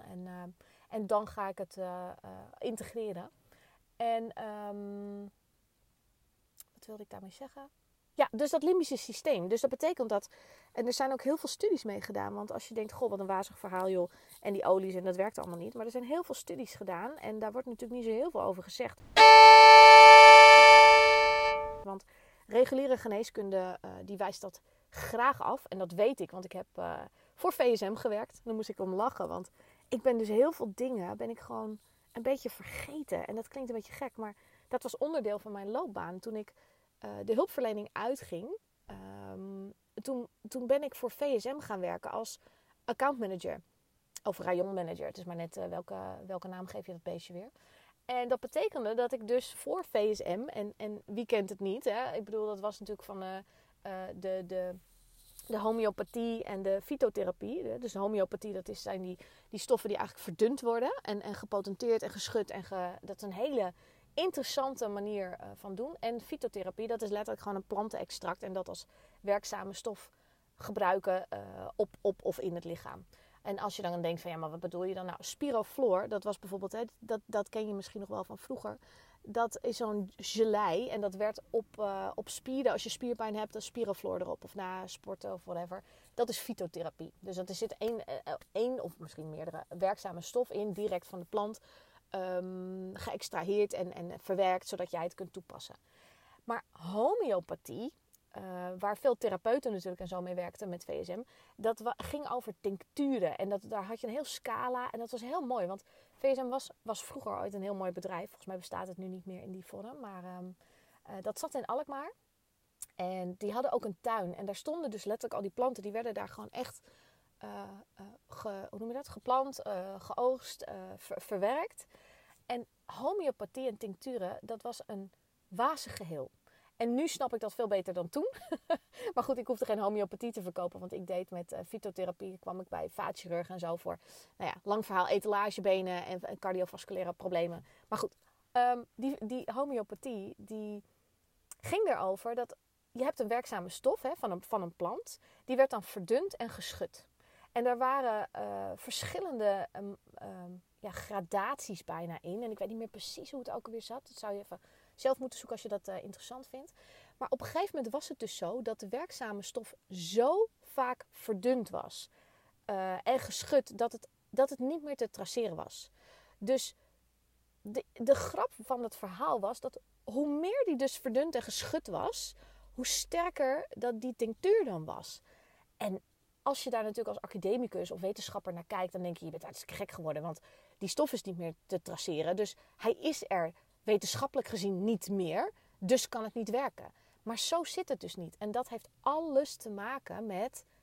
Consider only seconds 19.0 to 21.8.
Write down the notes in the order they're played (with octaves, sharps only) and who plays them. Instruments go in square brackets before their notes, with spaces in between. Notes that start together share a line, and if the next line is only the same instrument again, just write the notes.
[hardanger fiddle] A4 D5